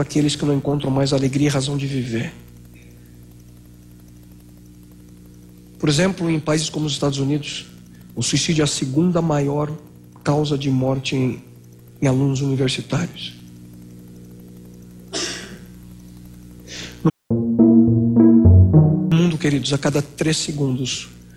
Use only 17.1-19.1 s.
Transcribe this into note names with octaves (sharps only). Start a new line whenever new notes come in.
A#2
A#3 E4
A#2
A#3 E4
F#2
D#3 F#3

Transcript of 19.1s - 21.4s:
mundo, queridos, a cada três segundos,